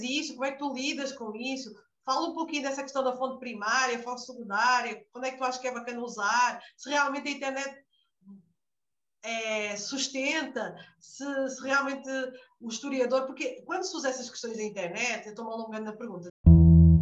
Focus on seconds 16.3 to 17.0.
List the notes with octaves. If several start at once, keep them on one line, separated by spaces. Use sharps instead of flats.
E2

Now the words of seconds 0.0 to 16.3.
isso, como é que tu lidas com isso. Fala um pouquinho dessa questão da fonte primária, fonte secundária, quando é que tu acha que é bacana usar, se realmente a internet é, sustenta, se, se, realmente o historiador, porque quando se usa essas questões na internet, eu estou-me alongando na pergunta,